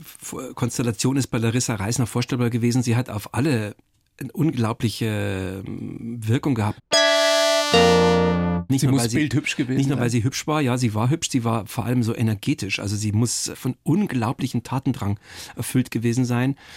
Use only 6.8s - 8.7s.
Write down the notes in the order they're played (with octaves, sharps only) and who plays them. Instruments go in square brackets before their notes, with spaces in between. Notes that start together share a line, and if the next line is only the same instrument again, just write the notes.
[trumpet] D4 [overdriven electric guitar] E5 [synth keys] G#6 B6
[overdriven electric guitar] F2 [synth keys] A#3 A#5